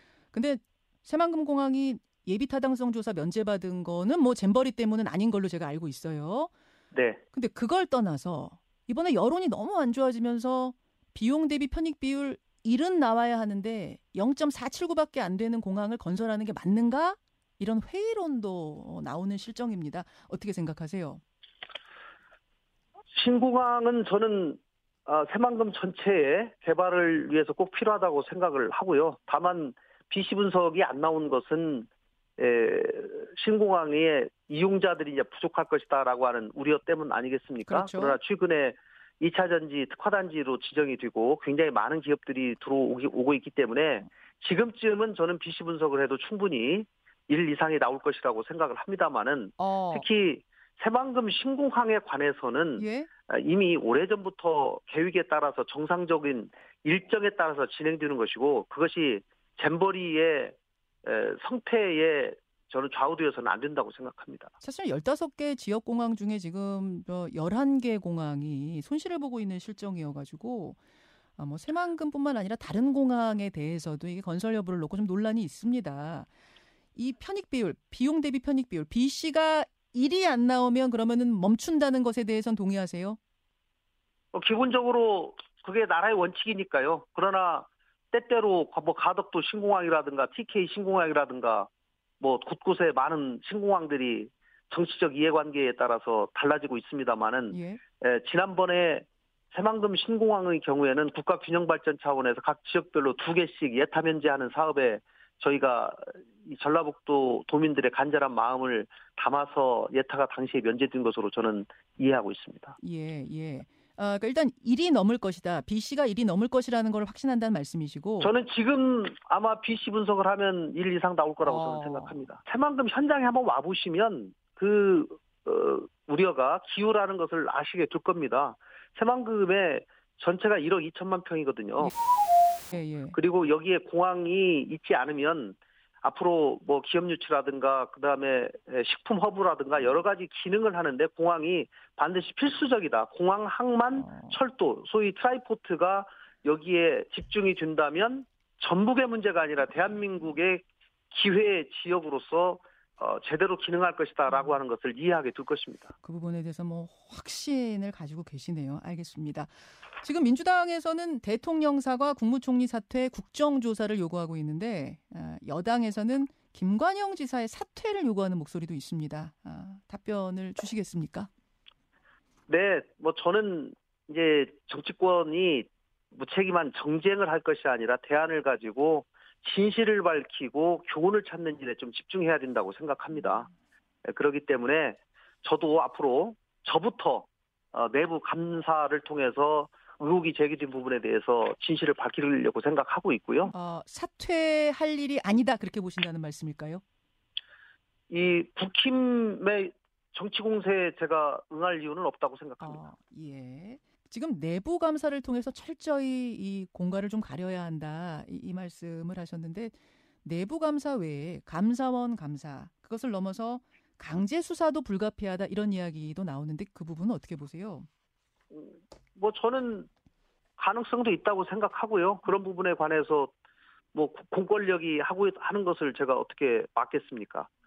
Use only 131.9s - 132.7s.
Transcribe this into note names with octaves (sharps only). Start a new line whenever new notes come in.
A#5
B5
G#5
F5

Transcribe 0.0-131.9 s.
근데 새만금 공항이 예비 타당성 조사 면제받은 거는 뭐 잼버리 때문은 아닌 걸로 제가 알고 있어요. 네. 근데 그걸 떠나서 이번에 여론이 너무 안 좋아지면서 비용 대비 편익 비율 1은 나와야 하는데 0.479밖에 안 되는 공항을 건설하는 게 맞는가? 이런 회의론도 나오는 실정입니다. 어떻게 생각하세요? 신공항은 저는 아, 새만금 전체의 개발을 위해서 꼭 필요하다고 생각을 하고요. 다만 BC 분석이 안 나온 것은 에, 신공항의 이용자들이 이제 부족할 것이다라고 하는 우려 때문 아니겠습니까? 그렇죠. 러나 최근에 2차 전지 특화 단지로 지정이 되고 굉장히 많은 기업들이 들어오기 오고 있기 때문에 지금쯤은 저는 BC 분석을 해도 충분히 1 이상이 나올 것이라고 생각을 합니다만은 어, 특히 새만금 신공항에 관해서는 예? 아, 이미 오래전부터 계획에 따라서 정상적인 일정에 따라서 진행되는 것이고 그것이 잼버리의 에, 성패에 저는 좌우되어서는 안 된다고 생각합니다. 사실 15개 지역 공항 중에 지금 저 11개 공항이 손실을 보고 있는 실정이어가지고 아, 뭐 새만금뿐만 아니라 다른 공항에 대해서도 이게 건설 여부를 놓고 좀 논란이 있습니다. 이 편익 비율, 비용 대비 편익 비율, B 씨가 1이 안 나오면 그러면은 멈춘다는 것에 대해선 동의하세요? 어, 기본적으로 그게 나라의 원칙이니까요. 그러나 때때로 뭐 가덕도 신공항이라든가 TK 신공항이라든가 뭐 곳곳에 많은 신공항들이 정치적 이해관계에 따라서 달라지고 있습니다만은 예. 에, 지난번에 새만금 신공항의 경우에는 국가 균형 발전 차원에서 각 지역별로 두 개씩 예타 면제하는 사업에 저희가 이 전라북도 도민들의 간절한 마음을 담아서 예타가 당시에 면제된 것으로 저는 이해하고 있습니다. 예, 예. 아, 그러니까 일단 1이 넘을 것이다. B 씨가 1이 넘을 것이라는 걸 확신한다는 말씀이시고. 저는 지금 아마 BC 분석을 하면 1 이상 나올 거라고 어. 저는 생각합니다. 새만금 현장에 한번 와 보시면 그 어, 우려가 기후라는 것을 아시게 될 겁니다. 새만금의 전체가 1억 2천만 평이거든요.